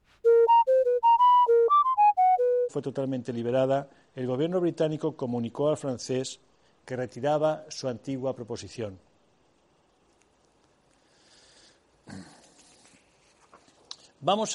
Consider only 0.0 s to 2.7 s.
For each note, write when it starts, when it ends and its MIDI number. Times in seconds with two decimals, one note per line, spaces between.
0.25 0.45 70
0.48 0.61 82
0.67 0.82 72
0.85 0.97 71
1.03 1.15 82
1.18 1.46 83
1.48 1.67 70
1.69 1.82 86
1.84 1.93 84
1.97 2.09 80
2.17 2.35 78
2.38 2.64 71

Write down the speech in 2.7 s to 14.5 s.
fue totalmente liberada, el gobierno británico comunicó al francés que retiraba su antigua proposición. Vamos